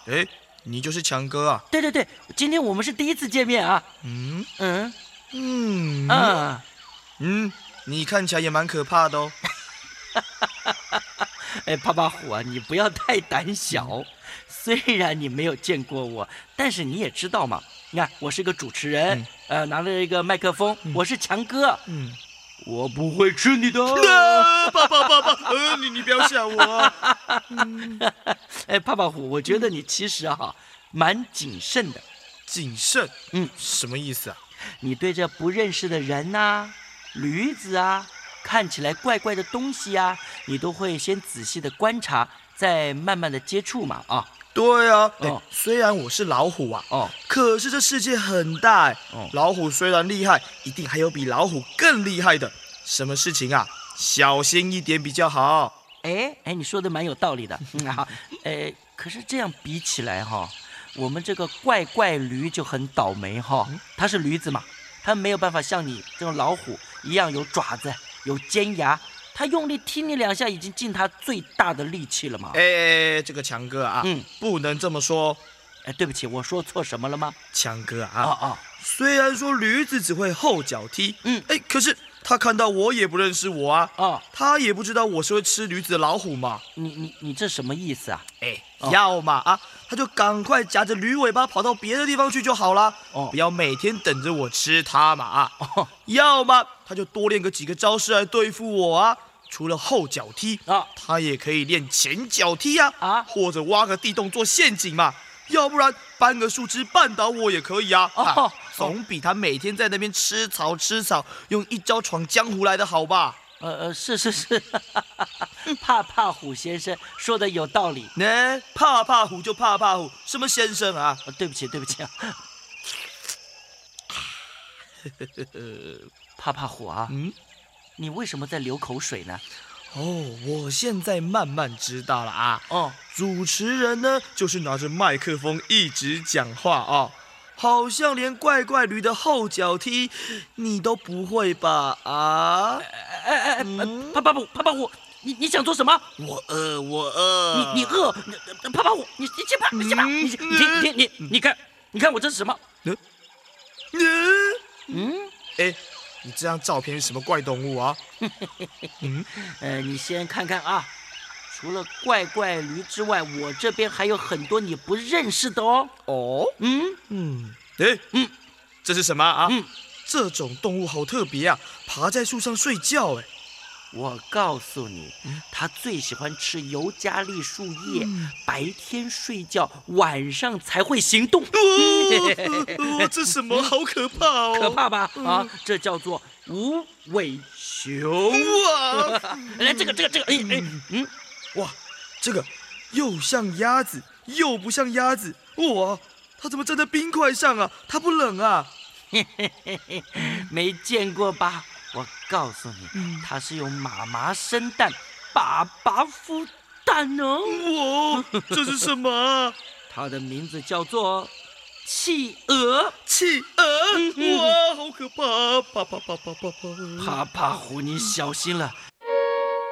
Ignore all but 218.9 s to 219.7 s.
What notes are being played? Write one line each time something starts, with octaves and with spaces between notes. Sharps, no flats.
A#4 C#5